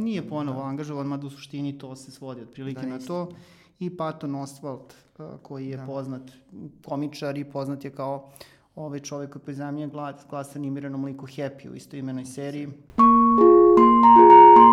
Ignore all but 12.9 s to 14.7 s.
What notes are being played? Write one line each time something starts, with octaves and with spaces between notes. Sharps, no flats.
A#3 C#6
F4 G#4
A#3 C6
A#5
F4 G#4
A#5
A#3 C6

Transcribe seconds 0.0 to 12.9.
Nije ponovo da. angažovan, mada u suštini to se svodi otprilike da, na to. I Patton Oswald, koji je da. poznat komičar i poznat je kao ovaj čovek koji pozajmio glas, glas animiranom liku Happy u istoimenoj seriji.